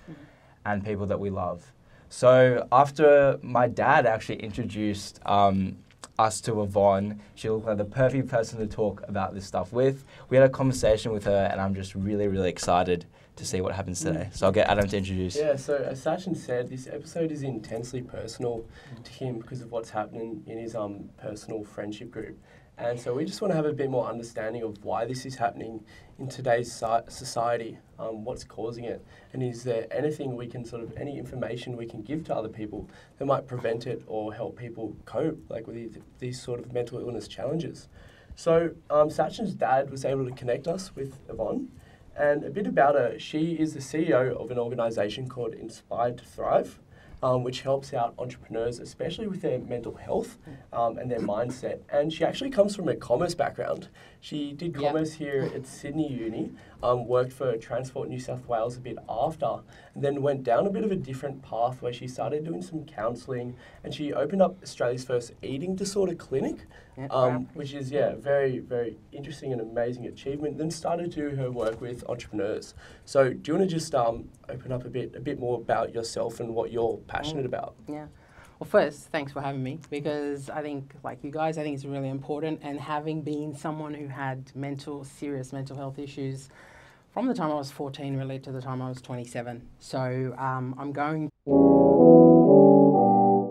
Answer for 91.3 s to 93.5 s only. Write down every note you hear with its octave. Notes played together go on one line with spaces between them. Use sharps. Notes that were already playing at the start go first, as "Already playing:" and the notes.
E2 C#3 G3 C#4
F#2 E3 B3
D3 G3 C#4 G4
A#2 G3 B3 D4 G4